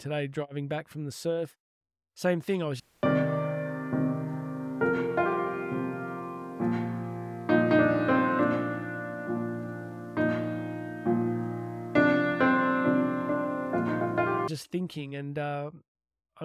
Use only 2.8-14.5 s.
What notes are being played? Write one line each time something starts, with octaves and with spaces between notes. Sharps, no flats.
C3 D#3 D5
C3 D#3
C3 F3 A#4
F4
G4
C3 F3
A#2 F3
A#2 F3 D#4
D#4
D4
C4
A#2 F3 D4
A#2 F3
A#2 F3 D#4
A#2 F3
C3 F3 D4
C4
C3 F3 D4
D4
A#2 F3 F4
D#4
F4
F4
G4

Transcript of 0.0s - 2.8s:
today, driving back from the surf, same thing. I was